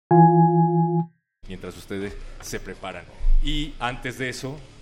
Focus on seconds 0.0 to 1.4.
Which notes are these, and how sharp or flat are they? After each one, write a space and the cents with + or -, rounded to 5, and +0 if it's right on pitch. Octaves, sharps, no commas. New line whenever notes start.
E3 +0 F4 +0 G#5 +0